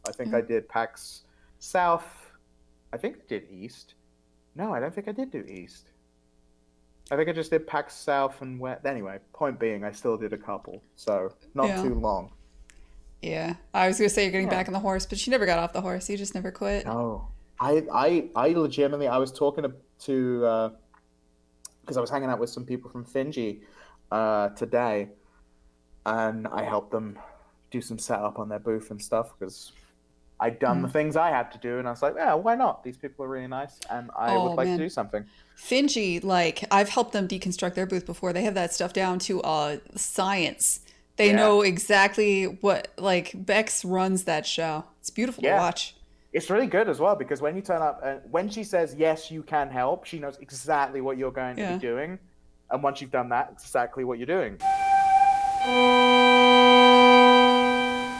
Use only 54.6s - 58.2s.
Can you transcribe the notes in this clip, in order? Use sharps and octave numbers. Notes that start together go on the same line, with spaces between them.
G5
B3 G5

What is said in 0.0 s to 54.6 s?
I think I mm-hmm. did PAX South. I think I did East. No, I don't think I did do East. I think I just did PAX South and West. Anyway, point being, I still did a couple, so not Yeah. too long. Yeah. I was gonna say you're getting Yeah. back on the horse, but you never got off the horse. You just never quit. No, I, I, I legitimately, I was talking to, uh, because I was hanging out with some people from Finji, uh, today, and I helped them do some setup on their booth and stuff because I'd done Hmm. the things I had to do, and I was like, yeah, why not? These people are really nice, and I Oh, would like man. to do something. Finji, like I've helped them deconstruct their booth before. They have that stuff down to uh science. They Yeah. know exactly what like Bex runs that show. It's beautiful Yeah. to watch. It's really good as well because when you turn up, and when she says yes, you can help, she knows exactly what you're going to be doing. And once you've done that, exactly what you're doing.